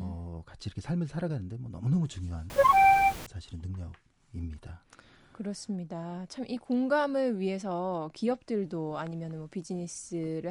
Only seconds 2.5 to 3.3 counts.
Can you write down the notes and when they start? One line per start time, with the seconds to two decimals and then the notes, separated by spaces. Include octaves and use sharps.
2.57 C#5
2.62 C6
2.67 C#6
2.72 G5